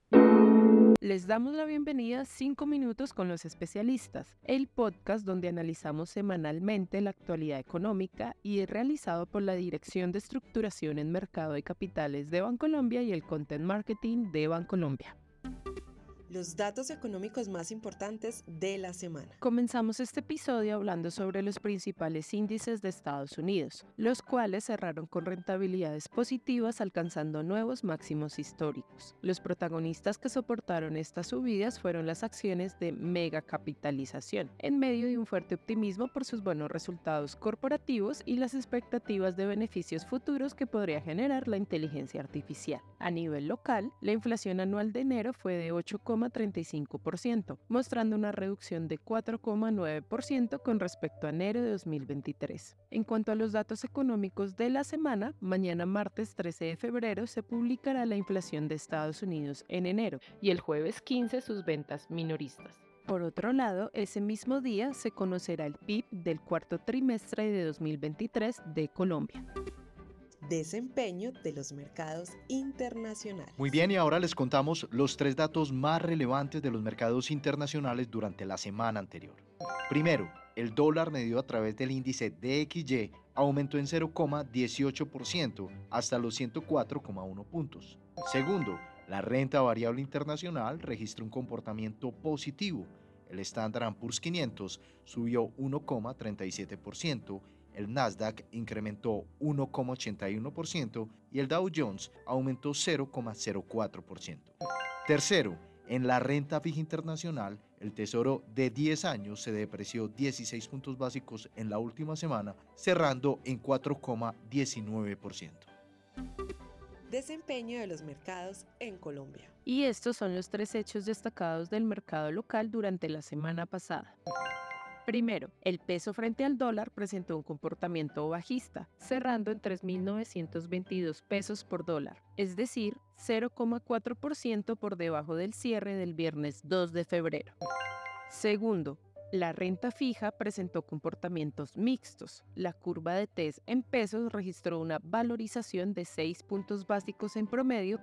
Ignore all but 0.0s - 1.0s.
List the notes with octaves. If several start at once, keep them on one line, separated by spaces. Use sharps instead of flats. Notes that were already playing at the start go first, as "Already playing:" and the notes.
A3 A#3 C#4 F4 G#4 B4